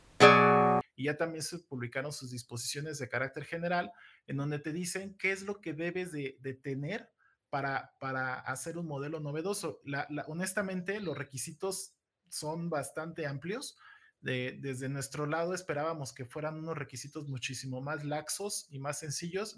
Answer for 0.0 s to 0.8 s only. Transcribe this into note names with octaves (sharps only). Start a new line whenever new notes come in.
B2 F#3 G#4 D5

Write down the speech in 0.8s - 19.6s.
y ya también se publicaron sus disposiciones de carácter general en donde te dicen qué es lo que debes de, tener para, para, hacer un modelo novedoso. honestamente, los requisitos son bastante amplios. Desde nuestro lado esperábamos que fueran unos requisitos muchísimo más laxos y más sencillos.